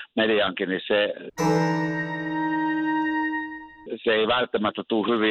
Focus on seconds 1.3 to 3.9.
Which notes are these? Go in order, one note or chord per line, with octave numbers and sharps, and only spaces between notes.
D3 E3 D#4 E5 A#5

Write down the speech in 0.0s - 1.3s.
mediankin, niin se,